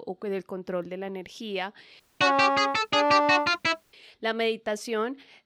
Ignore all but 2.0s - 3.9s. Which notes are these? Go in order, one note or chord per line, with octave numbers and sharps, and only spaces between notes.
C#4 F#4
G4
G#4
A4
D4 G#4
G4
F#4
F4
E4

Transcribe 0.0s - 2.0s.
o del control de la energía.